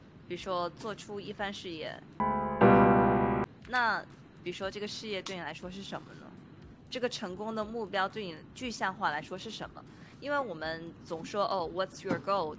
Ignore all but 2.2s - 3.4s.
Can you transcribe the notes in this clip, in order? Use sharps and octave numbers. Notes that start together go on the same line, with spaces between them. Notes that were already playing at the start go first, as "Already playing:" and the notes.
Already playing: D2 G#3 B5
C#2 B2 G3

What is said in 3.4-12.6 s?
那比如说这个事业对你来说是什么呢？这个成功的目标对你具象化来说是什么？因为我们总说哦，What's your goal？